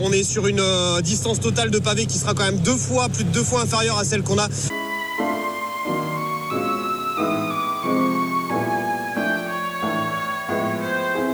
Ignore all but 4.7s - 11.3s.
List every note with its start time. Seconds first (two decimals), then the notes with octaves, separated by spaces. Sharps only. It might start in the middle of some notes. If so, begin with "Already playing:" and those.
Already playing: G#3 C#4 E4 B5
5.18 A3 D4 F4 A4 C6
5.85 D#3 F#3 A#3 D4
6.17 C#6
6.50 B2 G#3 C#4 F4 E6
7.17 A2 E3 G#3 B3 D#4 D#6
7.50 D6
7.83 C3 F3 G#3 C4 C#6
8.49 A#2 G3 B3 E4 A4 G#5
9.16 F3 A3 D4 G5
9.48 C#5
9.82 A2 E3 A3 D4
10.49 A2 F3 G#3 B3 C#5
10.81 C5
11.15 C4 E4 G#4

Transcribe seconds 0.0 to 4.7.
On est sur une euh, distance totale de pavés qui sera quand même deux fois, plus de deux fois inférieure à celle qu'on a